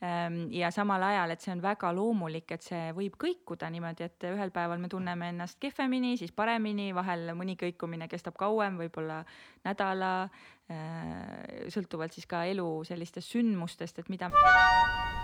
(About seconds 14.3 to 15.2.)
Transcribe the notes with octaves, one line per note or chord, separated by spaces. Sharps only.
D5
F#5
A#5